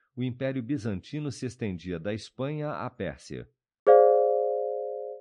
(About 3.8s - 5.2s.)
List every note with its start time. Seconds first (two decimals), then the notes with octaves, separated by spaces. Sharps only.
3.87 G#4 C5 D5 F5